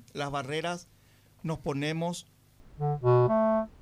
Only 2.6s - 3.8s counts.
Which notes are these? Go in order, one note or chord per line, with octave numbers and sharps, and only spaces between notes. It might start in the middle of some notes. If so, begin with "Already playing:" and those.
D3
B2
A3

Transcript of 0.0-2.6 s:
Las barreras nos ponemos